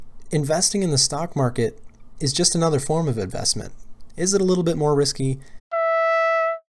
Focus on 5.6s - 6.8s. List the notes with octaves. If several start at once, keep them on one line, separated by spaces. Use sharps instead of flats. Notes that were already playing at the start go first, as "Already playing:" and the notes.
E5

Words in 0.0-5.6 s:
investing in the stock market is just another form of investment is it a little bit more risky